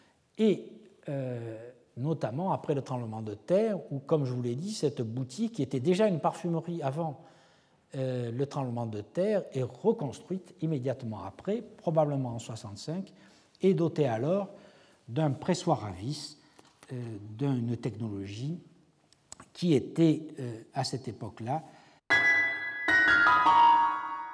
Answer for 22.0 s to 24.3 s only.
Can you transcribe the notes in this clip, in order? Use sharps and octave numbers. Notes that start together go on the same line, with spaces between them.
G#6 B6
F#6 A#6
F6 G#6
B5 D#6
A#5 C#6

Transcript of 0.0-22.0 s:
et euh, notamment après le tremblement de terre, où, comme je vous l'ai dit, cette boutique, qui était déjà une parfumerie avant le tremblement de terre, est reconstruite immédiatement après, probablement en 65, et dotée alors d'un pressoir à vis, euh, d'une technologie qui était euh, à cette époque-là